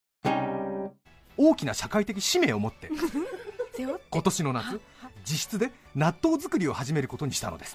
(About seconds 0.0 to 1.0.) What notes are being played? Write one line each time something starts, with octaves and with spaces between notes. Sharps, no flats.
C#2 C3 G3 C#4 D#4 G4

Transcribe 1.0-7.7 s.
大きな社会的使命を持って今年の夏自室で納豆作りを始めることにしたのです。